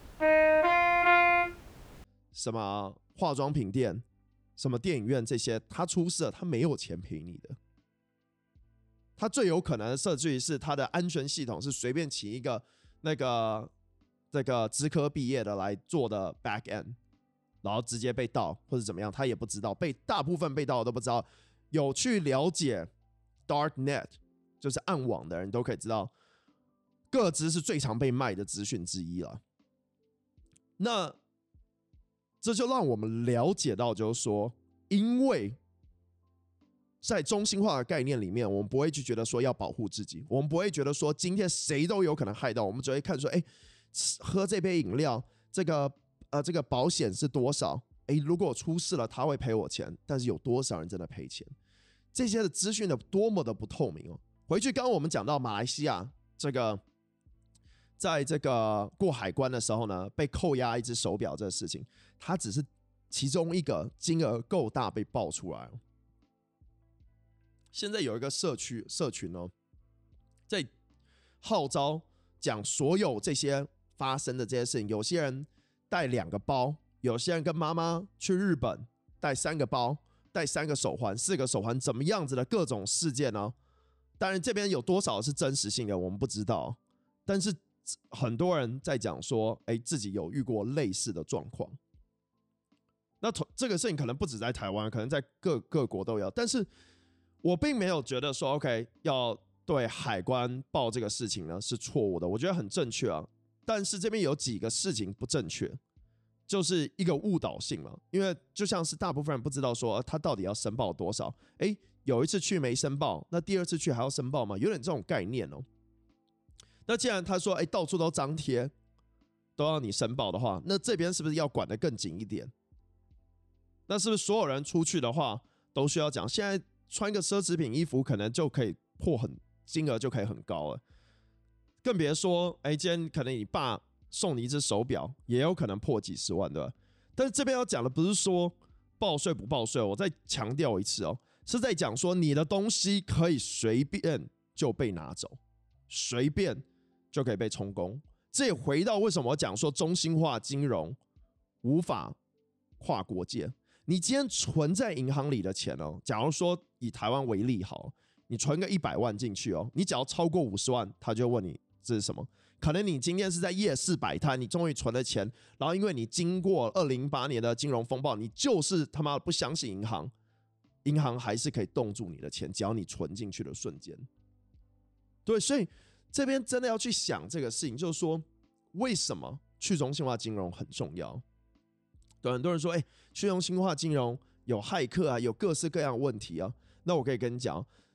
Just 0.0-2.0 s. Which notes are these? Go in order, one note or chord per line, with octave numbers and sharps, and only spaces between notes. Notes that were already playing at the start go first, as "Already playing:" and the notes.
D#4
F4
F4